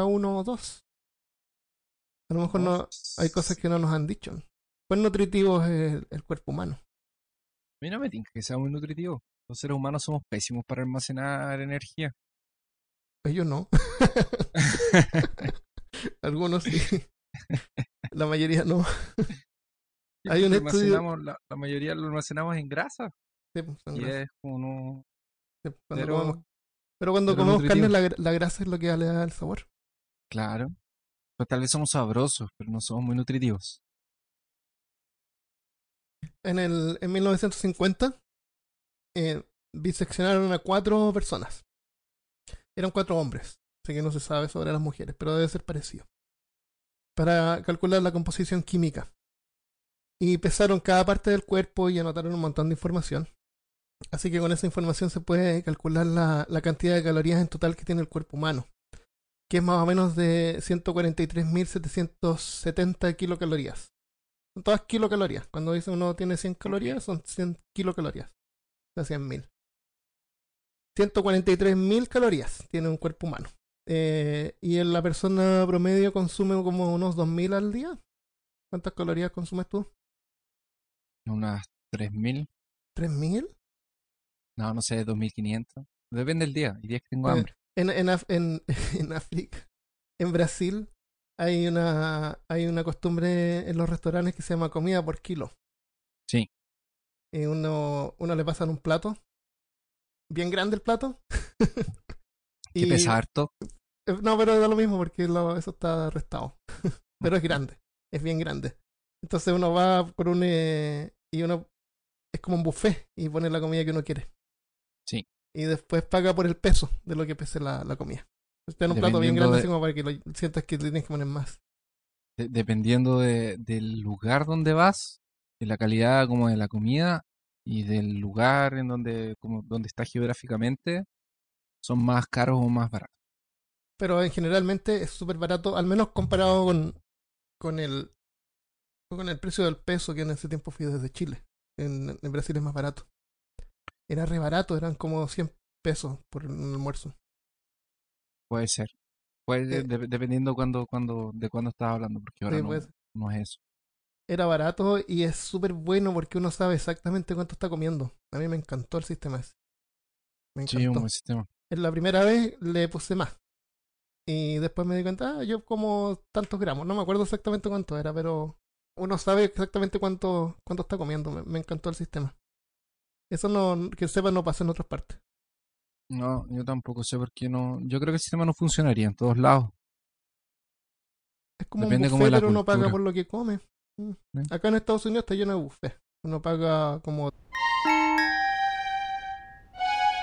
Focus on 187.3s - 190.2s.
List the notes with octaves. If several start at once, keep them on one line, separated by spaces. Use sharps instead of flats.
A#5 C6 A#6
D#4 A5 C#7
G5 G#6 A#6
F#5 G#5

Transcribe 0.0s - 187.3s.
uno o dos. A lo mejor no, hay cosas que no nos han dicho. ¿Cuán nutritivo es el, el cuerpo humano? A mí no me tinca que sea muy nutritivo. Los seres humanos somos pésimos para almacenar energía. Ellos no. Algunos sí. La mayoría no. Hay un Lo estudio- La, la mayoría lo almacenamos en grasa. Sí, pues, Y es como no... Sí, cuando Pero, comemos- pero cuando pero comemos carne, la, gra- la grasa es lo que le da el sabor. claro. Tal vez somos sabrosos, pero no somos muy nutritivos. En, el, en 1950, eh, diseccionaron a cuatro personas. Eran cuatro hombres, así que no se sabe sobre las mujeres, pero debe ser parecido. Para calcular la composición química. Y pesaron cada parte del cuerpo y anotaron un montón de información. Así que con esa información se puede calcular la, la cantidad de calorías en total que tiene el cuerpo humano, que es más o menos de 143.770 kilocalorías. Son todas kilocalorías. Cuando dice uno tiene 100 calorías, son 100 kilocalorías. O sea, 100.000. 143.000 calorías tiene un cuerpo humano. Eh, y en la persona promedio consume como unos 2.000 al día. ¿Cuántas calorías consumes tú? Unas 3.000, ¿3.000? No, no sé, 2.500. Depende del día. Hay días que tengo Eh, hambre. En, en, Af- en, en África, en Brasil, hay una, hay una costumbre en los restaurantes que se llama comida por kilo. Sí. Y uno, uno le pasan un plato, bien grande el plato. Que pesa harto. Eh, No, pero da lo mismo porque lo- eso está restado. pero es grande, es bien grande. Entonces uno va por un... eh, y uno... Es como un buffet y pone la comida que uno quiere. Sí. Y después paga por el peso de lo que pese la, la comida. Entonces te dan un plato bien grande de- así como para que lo sientas que tienes que poner más. de- dependiendo de- del lugar donde vas, de la calidad como de la comida y del lugar en donde, como, donde estás geográficamente, son más caros o más baratos. Pero en generalmente es súper barato, al menos comparado con, con el con el precio del peso que en ese tiempo fui desde Chile. En, en Brasil es más barato. Era re barato, eran como 100 pesos por un almuerzo. Puede ser. Puede, Eh. de- dependiendo cuando, cuando, de cuándo estás hablando, porque ahora Sí, no, pues, no es eso. era barato y es súper bueno porque uno sabe exactamente cuánto está comiendo. A mí me encantó el sistema ese. Me Sí, un buen sistema. En la primera vez le puse más. Y después me di cuenta, ah, yo como tantos gramos. No me acuerdo exactamente cuánto era, pero uno sabe exactamente cuánto, cuánto está comiendo. Me, me encantó el sistema. Eso no, que sepa no pasa en otras partes. No, yo tampoco sé por qué no. Yo creo que el sistema no funcionaría en todos lados. Es como Depende un buffet, pero uno paga por lo que come. Mm. Acá en Estados Unidos está lleno de buffet. Uno paga como